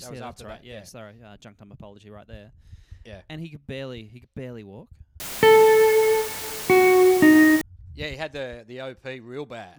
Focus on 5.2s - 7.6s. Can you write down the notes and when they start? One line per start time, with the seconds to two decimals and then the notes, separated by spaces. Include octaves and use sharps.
5.43 A4
6.70 F#4
7.22 D#4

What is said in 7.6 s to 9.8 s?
Yeah, he had the the OP real bad.